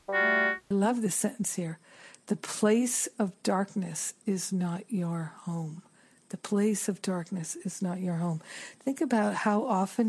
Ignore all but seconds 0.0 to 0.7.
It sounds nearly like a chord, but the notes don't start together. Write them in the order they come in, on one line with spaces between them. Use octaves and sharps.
G3 F#4 F4 A3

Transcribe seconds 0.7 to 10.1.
love this sentence here. The place of darkness is not your home. The place of darkness is not your home. Think about how often